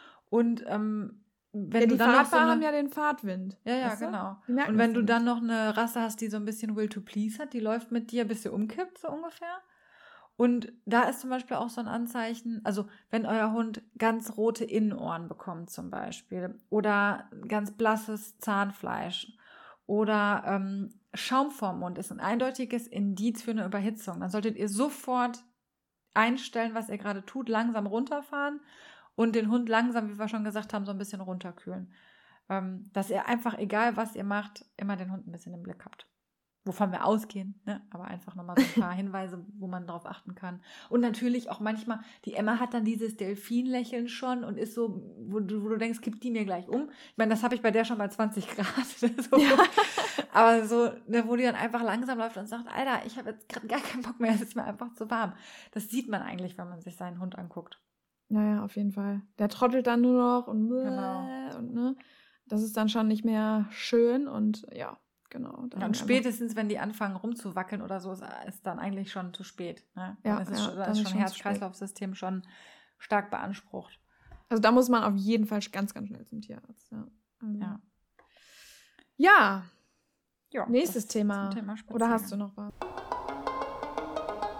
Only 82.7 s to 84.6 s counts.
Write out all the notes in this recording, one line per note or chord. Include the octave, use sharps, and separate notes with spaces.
F#4
G4
B5
C#3
C5
C#5
D4
D#3
D#5
G#3
G#4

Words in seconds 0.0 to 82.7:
Und ähm, wenn ja, die Fahrradfahrer so eine... haben ja den Fahrtwind. Ja, ja, genau. Und wenn du dann noch eine Rasse hast, die so ein bisschen Will to Please hat, die läuft mit dir, bis sie umkippt, so ungefähr. Und da ist zum Beispiel auch so ein Anzeichen, also wenn euer Hund ganz rote Innenohren bekommt zum Beispiel oder ganz blasses Zahnfleisch oder ähm, Schaum vorm Mund ist ein eindeutiges Indiz für eine Überhitzung. Dann solltet ihr sofort einstellen, was ihr gerade tut, langsam runterfahren und den Hund langsam, wie wir schon gesagt haben, so ein bisschen runterkühlen. Ähm, dass ihr einfach, egal was ihr macht, immer den Hund ein bisschen im Blick habt wovon wir ausgehen, ne? aber einfach nochmal so ein paar Hinweise, wo man drauf achten kann. Und natürlich auch manchmal, die Emma hat dann dieses Delfinlächeln schon und ist so, wo du, wo du denkst, gibt die mir gleich um. Ich meine, das habe ich bei der schon bei 20 Grad. so. ja. Aber so, ne, wo die dann einfach langsam läuft und sagt, Alter, ich habe jetzt gerade gar keinen Bock mehr, es ist mir einfach zu warm. Das sieht man eigentlich, wenn man sich seinen Hund anguckt. Naja, auf jeden Fall. Der trottelt dann nur noch und, genau. und ne, das ist dann schon nicht mehr schön und ja, genau. Ja, und spätestens, wenn die anfangen rumzuwackeln oder so, ist dann eigentlich schon zu spät. Ne? Ja, ist, ja, schon, dann ist schon Herz-Kreislauf-System schon stark beansprucht. Also da muss man auf jeden Fall ganz, ganz schnell zum Tierarzt. Ja. Also. ja. ja. ja. Nächstes Thema. Thema oder hast du noch was?